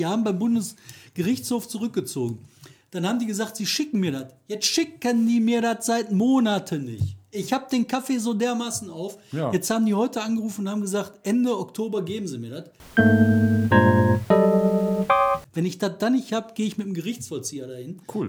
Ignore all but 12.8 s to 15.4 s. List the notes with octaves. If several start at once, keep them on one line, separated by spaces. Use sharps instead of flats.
G#2 A3 A#3 G6
G2 A#2 G#3 C5 A#5 G#6
F#3 G3 A4 D#5
C#5 G5 C6 D6 D#6